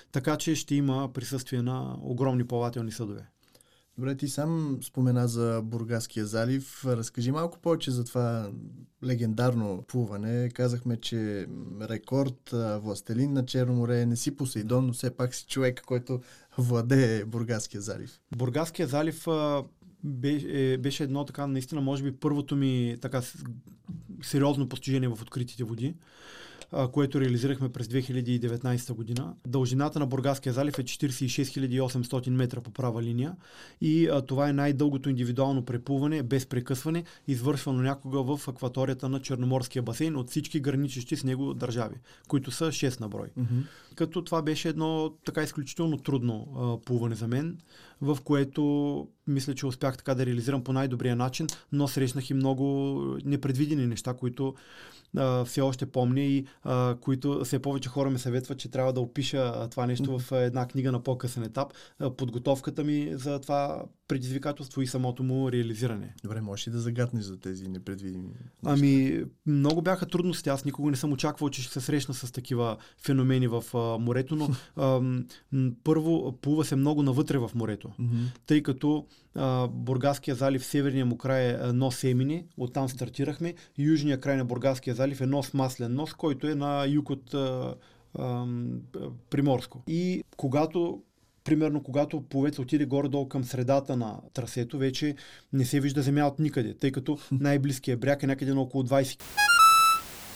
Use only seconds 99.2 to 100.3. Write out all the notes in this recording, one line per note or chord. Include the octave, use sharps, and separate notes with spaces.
G#5
F6
E6